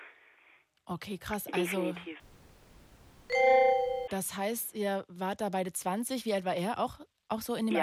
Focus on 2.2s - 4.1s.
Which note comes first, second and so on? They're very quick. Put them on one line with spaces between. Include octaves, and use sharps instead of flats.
B4 C5 G5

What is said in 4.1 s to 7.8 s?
das heißt, ihr wart da beide 20. Wie alt war er? Auch, auch so in dem ja.